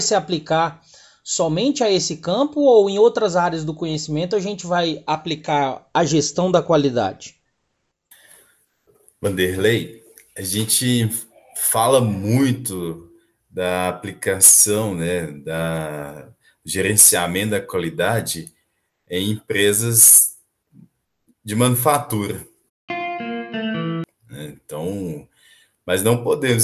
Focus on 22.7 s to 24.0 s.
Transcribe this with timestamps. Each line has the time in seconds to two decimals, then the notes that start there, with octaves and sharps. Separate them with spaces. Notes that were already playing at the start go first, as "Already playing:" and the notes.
22.90 F4
23.20 A#3
23.54 A3
23.74 E3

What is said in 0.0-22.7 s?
se aplicar somente a esse campo ou em outras áreas do conhecimento a gente vai aplicar a gestão da qualidade? Vanderlei, a gente fala muito da aplicação, né, da gerenciamento da qualidade em empresas de manufatura.